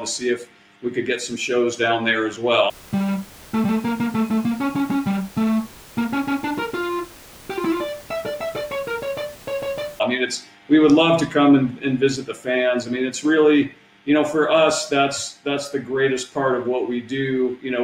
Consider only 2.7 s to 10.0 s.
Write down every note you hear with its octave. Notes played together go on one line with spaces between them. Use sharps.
G3
A3
G3
A3
A#3
A#3
A3
A3
A#3
C#4
C#4
C#4
G3
A3
A#3
C#4
C#4
D4
A#4
F4
G4
F4
E4
F4
D5
E5
D5
E5
D5
C#5
A#4
C#5
D5
C#5
C#5
D5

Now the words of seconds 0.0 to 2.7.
to see if we could get some shows down there as well.